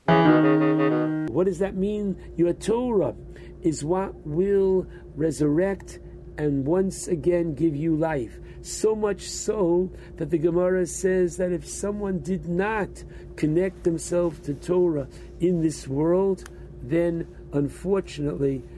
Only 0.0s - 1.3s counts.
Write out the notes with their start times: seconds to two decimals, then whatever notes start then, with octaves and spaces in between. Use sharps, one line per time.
0.08 C#3 E3
0.25 B2 D#3
0.42 C#3
0.60 C#3
0.77 C#3
0.90 B2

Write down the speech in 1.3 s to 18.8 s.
What does that mean? Your Torah is what will resurrect and once again give you life. So much so that the Gemara says that if someone did not connect themselves to Torah in this world, then unfortunately